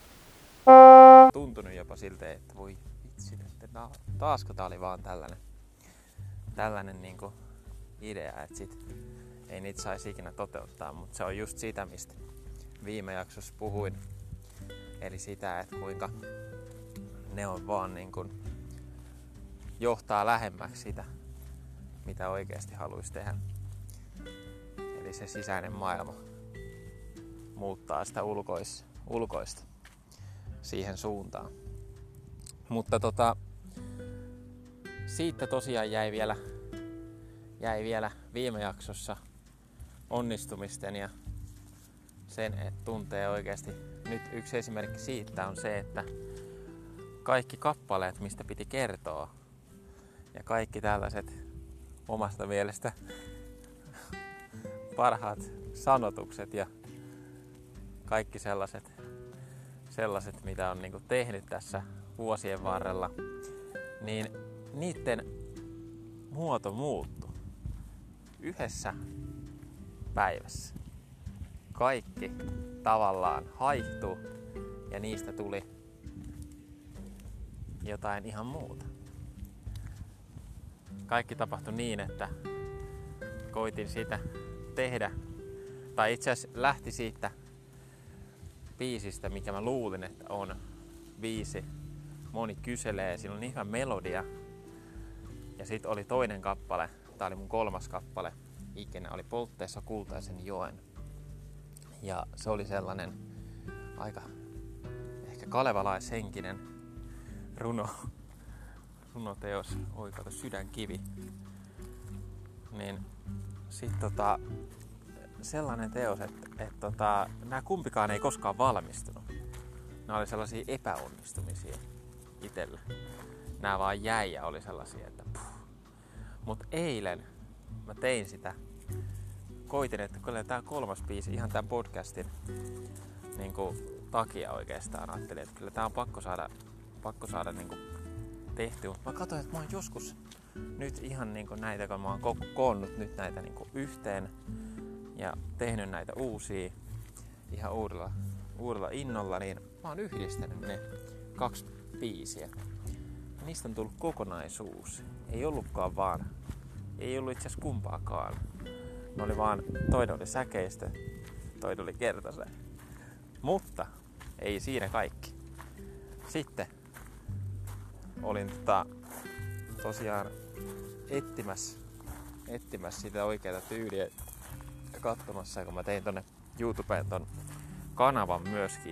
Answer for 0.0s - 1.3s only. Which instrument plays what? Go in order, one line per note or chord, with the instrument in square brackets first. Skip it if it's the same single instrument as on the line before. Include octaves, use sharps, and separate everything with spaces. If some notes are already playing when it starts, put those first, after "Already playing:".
[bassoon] C4